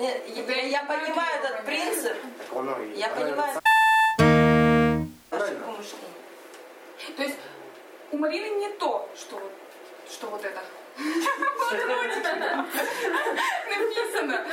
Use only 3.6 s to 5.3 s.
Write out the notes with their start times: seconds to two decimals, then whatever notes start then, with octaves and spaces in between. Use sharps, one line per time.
3.65 A5
4.19 D#2 A#3 D#4